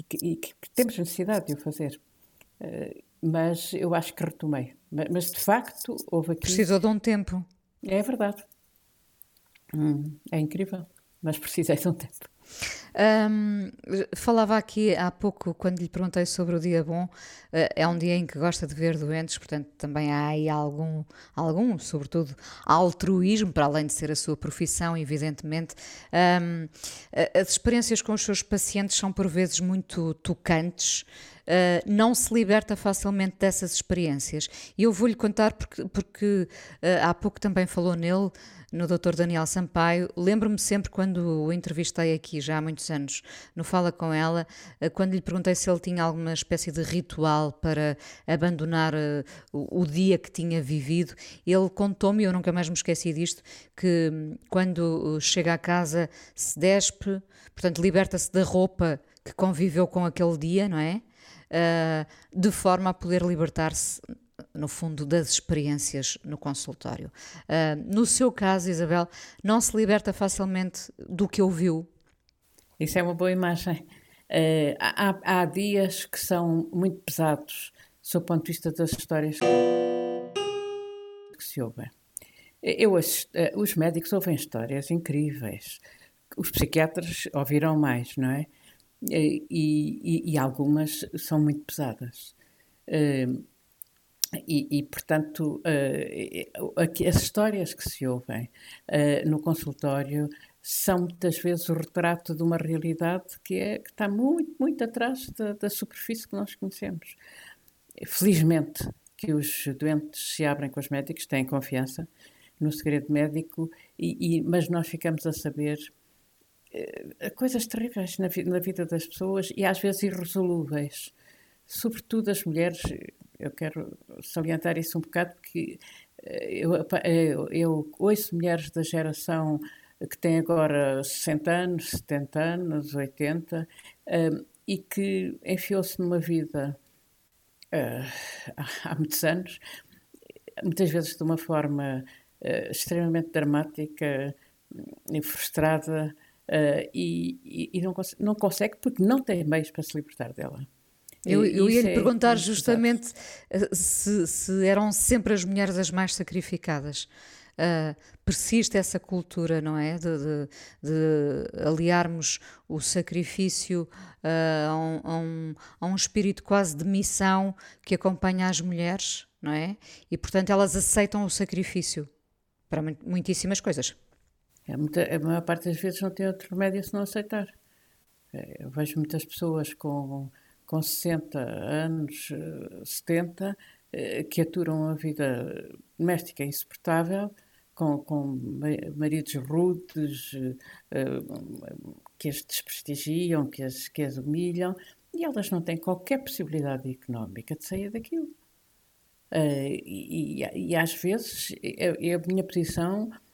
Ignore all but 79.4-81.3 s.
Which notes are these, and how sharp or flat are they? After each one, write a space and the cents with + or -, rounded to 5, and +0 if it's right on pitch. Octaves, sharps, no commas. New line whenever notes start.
F3 +0 B3 -10 D5 +0
G#4 -40 D#6 +0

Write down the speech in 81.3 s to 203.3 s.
que se ouvem. Eu, os médicos ouvem histórias incríveis. Os psiquiatras ouviram mais, não é? E, e, e algumas são muito pesadas. E, e, portanto, uh, as histórias que se ouvem uh, no consultório são muitas vezes o retrato de uma realidade que, é, que está muito, muito atrás da, da, superfície que nós conhecemos. Felizmente que os doentes se abrem com os médicos, têm confiança no segredo médico, e, e mas nós ficamos a saber uh, coisas terríveis na, na vida das pessoas e às vezes irresolúveis sobretudo as mulheres, eu quero salientar isso um bocado, porque eh, eu, eu, eu ouço mulheres da geração que tem agora 60 anos, 70 anos, 80, um, e que enfiou-se numa vida uh, há muitos anos, muitas vezes de uma forma uh, extremamente dramática e frustrada, e, e, não, não consegue porque não tem meios para se libertar dela. Eu, eu ia lhe é perguntar justamente eh, se, se, eram sempre as mulheres as mais sacrificadas. Uh, persiste essa cultura, não é? De, de, de aliarmos o sacrifício uh, a, um, a, um, a, um, espírito quase de missão que acompanha as mulheres, não é? E portanto elas aceitam o sacrifício para muitíssimas coisas. É, muita, a maior parte das vezes não tem outro remédio se não aceitar. Eu vejo muitas pessoas com com 60 anos, 70, eh, que aturam a vida doméstica insuportável, com, com maridos rudes, eh, que as desprestigiam, que as, que as humilham, e elas não têm qualquer possibilidade económica de sair daquilo. E, e, e, às vezes a, a, minha posição